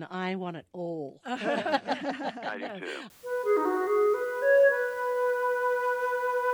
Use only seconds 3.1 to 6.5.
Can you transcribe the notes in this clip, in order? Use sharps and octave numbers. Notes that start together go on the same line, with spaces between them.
B4
G#4
D#4
F#4
G#4
B4
C#5
B4